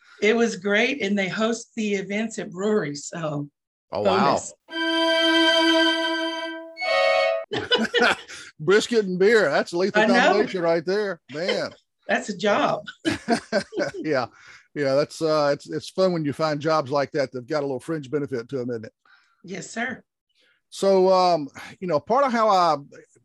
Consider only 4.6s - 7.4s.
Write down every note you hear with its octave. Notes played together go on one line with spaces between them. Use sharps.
E4 G6
C#5 D#5 E5 F#5 C#7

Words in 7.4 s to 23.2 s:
wow, brisket and beer that's a lethal combination right there, man. that's a job. yeah, yeah, that's uh, it's it's fun when you find jobs like that that've got a little fringe benefit to them, isn't it? Yes, sir. So, um, you know, part of how I,